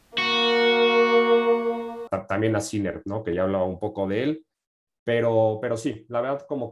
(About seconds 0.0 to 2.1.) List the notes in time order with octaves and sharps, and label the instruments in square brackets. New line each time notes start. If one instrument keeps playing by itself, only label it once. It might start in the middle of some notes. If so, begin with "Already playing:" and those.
[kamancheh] A#3 [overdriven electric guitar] F#4